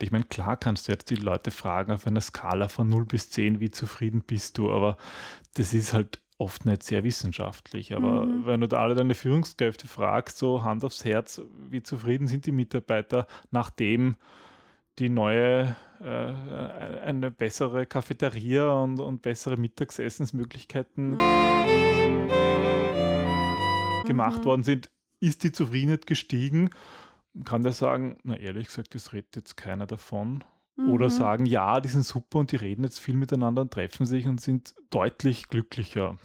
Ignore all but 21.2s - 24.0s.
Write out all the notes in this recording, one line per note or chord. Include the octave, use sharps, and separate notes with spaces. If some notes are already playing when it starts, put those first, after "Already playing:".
Already playing: D2 D3 F3 F4
F2 C3 G3 A4
F2 D3 G3 C5
C5
F2 D3 F3 D5
B5
G2 F3 B5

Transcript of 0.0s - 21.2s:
Ich meine, klar kannst du jetzt die Leute fragen auf einer Skala von 0 bis 10, wie zufrieden bist du, aber das ist halt oft nicht sehr wissenschaftlich. Aber Mhm. wenn du da alle deine Führungskräfte fragst, so Hand aufs Herz, wie zufrieden sind die Mitarbeiter, nachdem die neue, äh, eine bessere Cafeteria und, und bessere Mittagsessensmöglichkeiten Mhm.